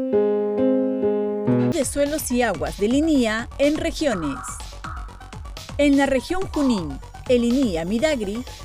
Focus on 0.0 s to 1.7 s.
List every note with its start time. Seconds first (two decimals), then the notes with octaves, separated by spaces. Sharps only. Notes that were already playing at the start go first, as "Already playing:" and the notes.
Already playing: C4
0.13 G#3
0.58 C4
1.02 G#3
1.47 B2